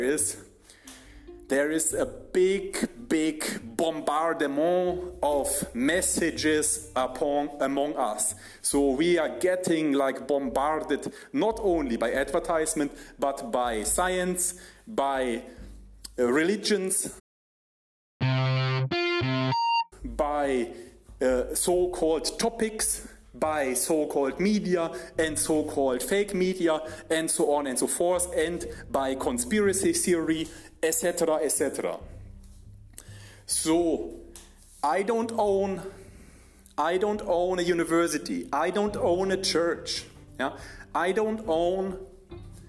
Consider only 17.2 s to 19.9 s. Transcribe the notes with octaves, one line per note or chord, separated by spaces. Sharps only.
C3
F4
C3
A#5